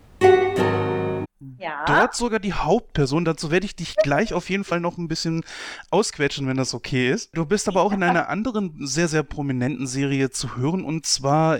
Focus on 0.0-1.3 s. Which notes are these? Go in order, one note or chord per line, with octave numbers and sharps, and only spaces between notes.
F#4 G4 E5 F#5
G#2 D#3 F#3 C4 A#4 A5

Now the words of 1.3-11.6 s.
ja. Dort sogar die Hauptperson. Dazu werde ich dich gleich auf jeden Fall noch ein bisschen ausquetschen, wenn das okay ist. Du bist aber auch in einer anderen sehr, sehr prominenten Serie zu hören und zwar